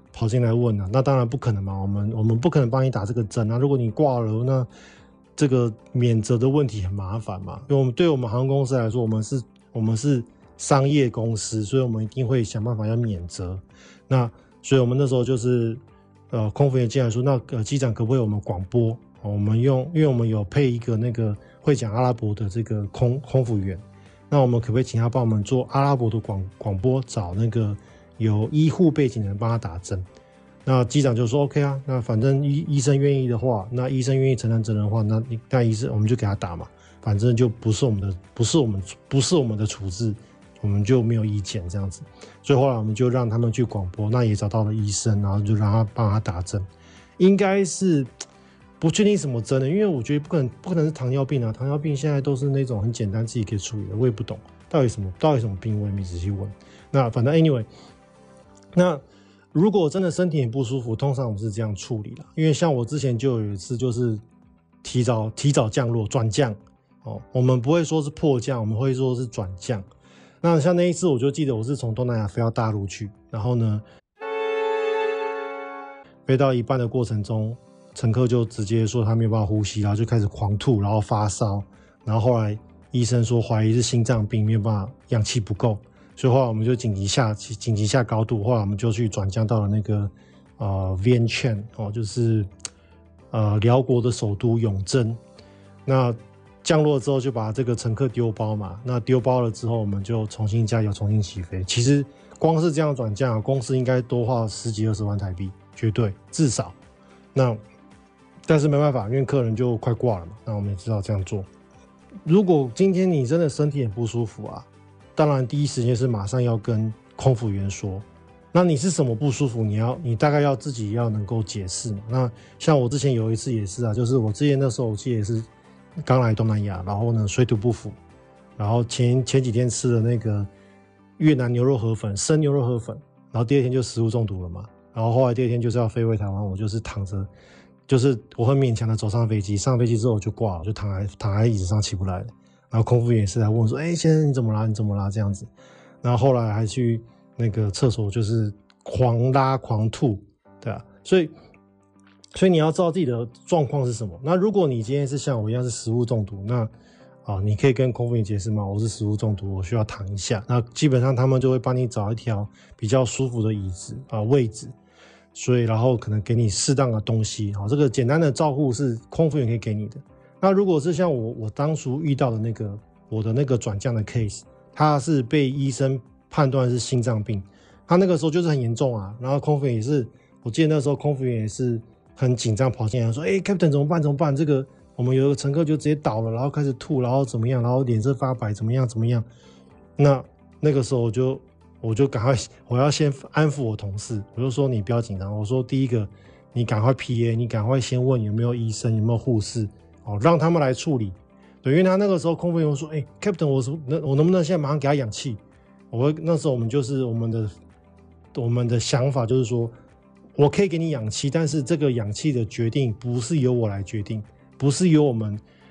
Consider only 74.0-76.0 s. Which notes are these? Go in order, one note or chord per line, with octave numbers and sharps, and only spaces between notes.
C#4 G#4 A4 F#5 A5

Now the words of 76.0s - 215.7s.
飞到一半的过程中，乘客就直接说他没有办法呼吸，然后就开始狂吐，然后发烧，然后后来医生说怀疑是心脏病，没有办法，氧气不够，所以后来我们就紧急下紧急下高度，后来我们就去转降到了那个。啊，Vientiane 哦，就是 呃，辽国的首都永贞。那降落之后就把这个乘客丢包嘛。那丢包了之后，我们就重新加油，重新起飞。其实光是这样转降，公司应该多花十几二十万台币，绝对至少。那但是没办法，因为客人就快挂了嘛。那我们也知道这样做。如果今天你真的身体很不舒服啊，当然第一时间是马上要跟空服员说。那你是什么不舒服？你要你大概要自己要能够解释嘛。那像我之前有一次也是啊，就是我之前那时候我记得也是刚来东南亚，然后呢水土不服，然后前前几天吃了那个越南牛肉河粉，生牛肉河粉，然后第二天就食物中毒了嘛。然后后来第二天就是要飞回台湾，我就是躺着，就是我很勉强的走上飞机，上飞机之后我就挂了，就躺在躺在椅子上起不来了。然后空腹也是来问说：“哎，先生你怎么啦？你怎么啦？”这样子。然后后来还去。那个厕所就是狂拉狂吐，对啊，所以所以你要知道自己的状况是什么。那如果你今天是像我一样是食物中毒，那啊，你可以跟空服员解释吗？我是食物中毒，我需要躺一下。那基本上他们就会帮你找一条比较舒服的椅子啊位置，所以然后可能给你适当的东西。好，这个简单的照护是空服员可以给你的。那如果是像我我当初遇到的那个我的那个转降的 case，他是被医生。判断是心脏病，他那个时候就是很严重啊。然后空服也是，我记得那时候空服员也是 很紧张，跑进来说：“哎，Captain 怎么办？怎么办？这个我们有一个乘客就直接倒了，然后开始吐，然后怎么样？然后脸色发白，怎么样？怎么样？”那那个时候我就我就赶快，我要先安抚我同事，我就说：“你不要紧张。”我说：“第一个，你赶快 PA，你赶快先问有没有医生，有没有护士，哦，让他们来处理。对，因为他那个时候空服员说：‘哎，Captain，我说那我能不能现在马上给他氧气？’ 我那时候我们就是我们的我们的想法就是说，我可以给你氧气，但是这个氧气的决定不是由我来决定，不是由我们